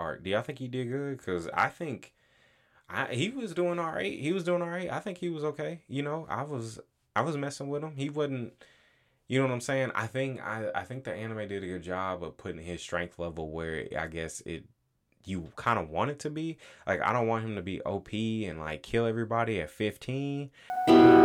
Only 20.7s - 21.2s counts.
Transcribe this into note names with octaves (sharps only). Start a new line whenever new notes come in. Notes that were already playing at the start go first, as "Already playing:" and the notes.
Already playing: F#5
B2 G3 B3 E4